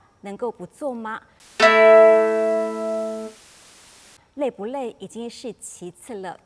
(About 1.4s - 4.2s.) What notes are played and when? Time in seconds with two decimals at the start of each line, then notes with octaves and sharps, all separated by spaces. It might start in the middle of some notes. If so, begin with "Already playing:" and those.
1.60 A3 E4